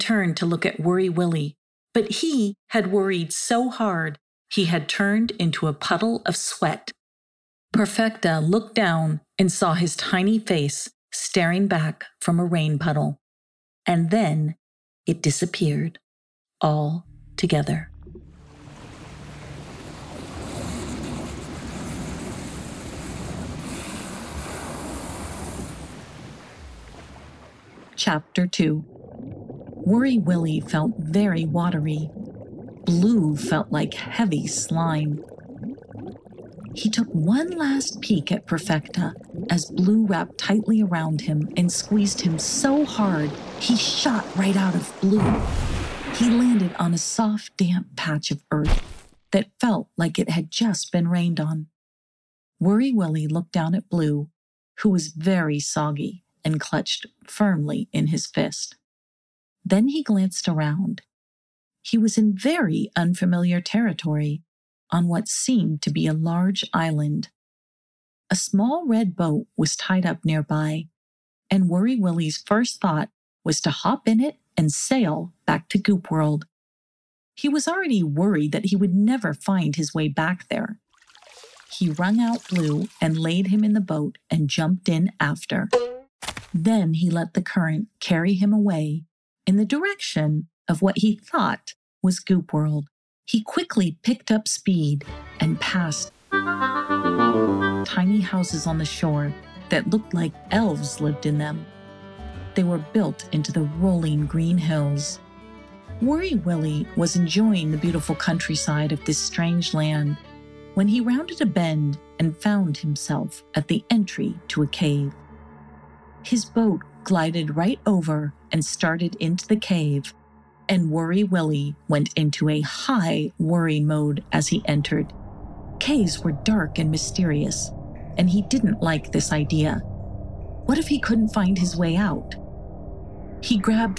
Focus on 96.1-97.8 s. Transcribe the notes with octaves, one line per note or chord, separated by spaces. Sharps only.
G2 G4
F4
C4
D4
G2 D4
F2 D4
A#2 D4
A2
G2
G4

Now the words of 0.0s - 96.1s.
turned to look at Worry Willie, but he had worried so hard he had turned into a puddle of sweat. Perfecta looked down and saw his tiny face staring back from a rain puddle. And then it disappeared all together. Chapter 2 Worry Willy felt very watery. Blue felt like heavy slime. He took one last peek at Perfecta as Blue wrapped tightly around him and squeezed him so hard he shot right out of Blue. He landed on a soft, damp patch of earth that felt like it had just been rained on. Worry Willy looked down at Blue, who was very soggy and clutched firmly in his fist. Then he glanced around. He was in very unfamiliar territory on what seemed to be a large island. A small red boat was tied up nearby, and Worry Willie's first thought was to hop in it and sail back to Goop World. He was already worried that he would never find his way back there. He wrung out Blue and laid him in the boat and jumped in after. Then he let the current carry him away in the direction of what he thought was Goop World. He quickly picked up speed and passed